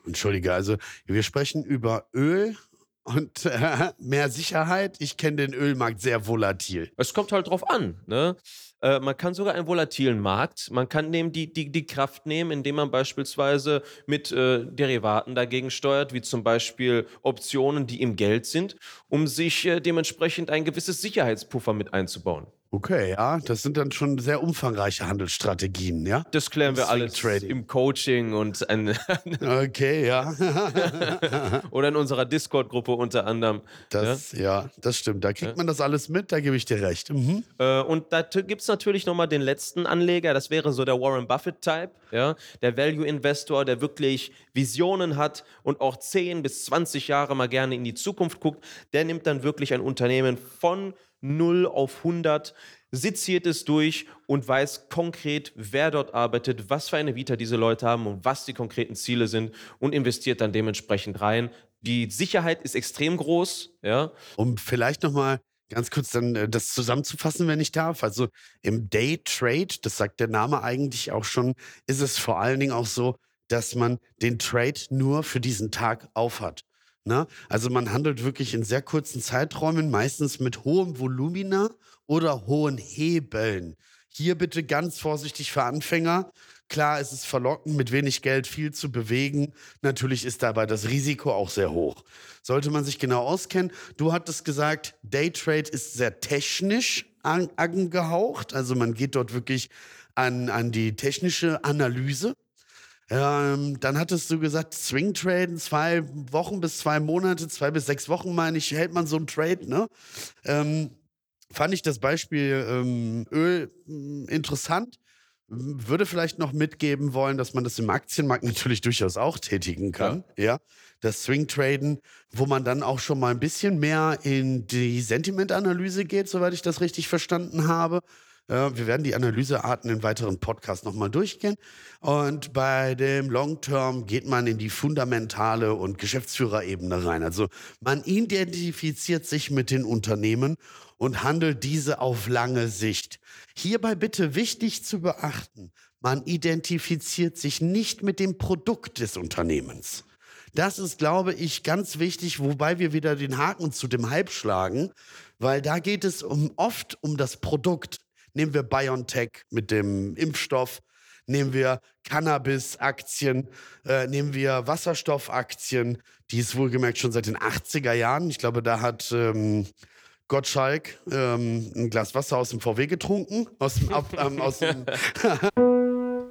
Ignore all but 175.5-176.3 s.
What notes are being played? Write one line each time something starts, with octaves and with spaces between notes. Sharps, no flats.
B3